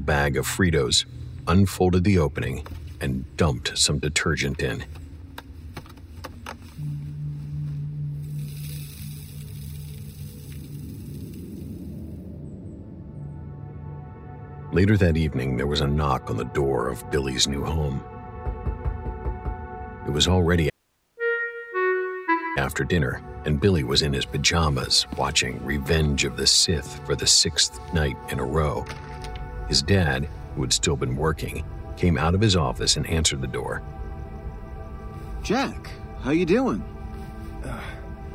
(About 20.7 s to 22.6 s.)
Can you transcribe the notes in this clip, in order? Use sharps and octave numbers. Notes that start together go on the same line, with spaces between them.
A#4
F#4
E4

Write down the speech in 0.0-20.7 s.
bag of Fritos, unfolded the opening, and dumped some detergent in. Later that evening, there was a knock on the door of Billy's new home. It was already